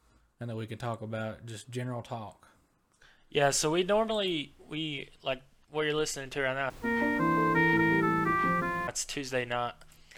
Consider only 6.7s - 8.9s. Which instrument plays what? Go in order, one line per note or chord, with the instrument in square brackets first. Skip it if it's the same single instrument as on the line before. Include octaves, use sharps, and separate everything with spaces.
[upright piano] A#3 [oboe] A#4
[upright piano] D4
[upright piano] E3 [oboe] C5
[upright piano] A4
[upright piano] E3 [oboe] A#4
[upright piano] A2
[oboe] A#4
[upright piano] G3
[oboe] A4
[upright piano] G3
[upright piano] F4 [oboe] G4
[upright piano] F3
[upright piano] F3 [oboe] F4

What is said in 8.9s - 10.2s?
It's Tuesday night,